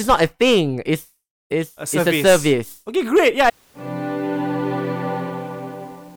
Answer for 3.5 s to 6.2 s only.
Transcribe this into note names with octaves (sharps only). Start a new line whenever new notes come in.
C3 F3 D4 G4 B4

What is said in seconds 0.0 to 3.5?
it's not a thing. It's it's A it's service. a service. Okay, great. Yeah,